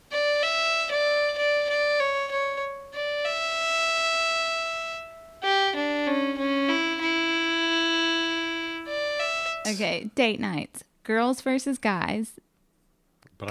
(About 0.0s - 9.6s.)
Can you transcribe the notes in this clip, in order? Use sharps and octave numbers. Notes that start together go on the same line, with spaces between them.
D5
E5
D5
D5
D5
C#5
C#5
D5
E5
G4
D4
C#4
C#4
E4
E4
D5
E5